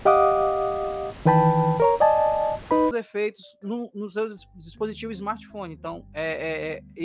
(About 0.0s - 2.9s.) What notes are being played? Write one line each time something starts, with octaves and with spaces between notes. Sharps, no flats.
G4 D#5 F5 F#5 D6 D#6
D#3 E3 B4 G5 A5 B5
A#4 C#5 A#5
D5 D#5 G#5 A5
D#4 B4 B5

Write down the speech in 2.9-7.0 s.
defeitos no, no seu dispositivo smartphone. Então, é, é, é